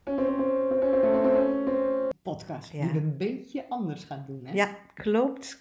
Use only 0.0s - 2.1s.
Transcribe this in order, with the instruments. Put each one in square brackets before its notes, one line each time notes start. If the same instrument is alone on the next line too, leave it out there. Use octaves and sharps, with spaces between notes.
[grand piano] C#4
C4
C4
C4
C4
C#4
C4
A3
C4
C4
C#4
C4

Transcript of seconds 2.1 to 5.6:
podcast. Ja. Die we een beetje anders gaan doen hè? Ja, klopt,